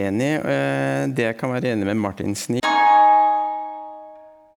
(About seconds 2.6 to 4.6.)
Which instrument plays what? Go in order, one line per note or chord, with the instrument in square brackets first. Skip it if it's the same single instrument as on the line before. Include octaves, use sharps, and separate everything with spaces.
[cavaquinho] D#4 G#5 C#6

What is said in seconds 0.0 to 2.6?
enig. Eh, det jeg kan være enig med Martinsen